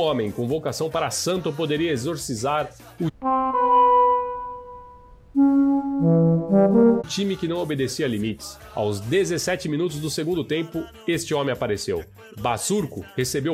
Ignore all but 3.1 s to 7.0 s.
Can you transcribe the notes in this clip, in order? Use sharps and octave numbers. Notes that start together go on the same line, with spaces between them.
C4
B4
C#4
E3
G3
A#3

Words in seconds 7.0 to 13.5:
time que não obedecia limites. Aos 17 minutos do segundo tempo, este homem apareceu. Basurco recebeu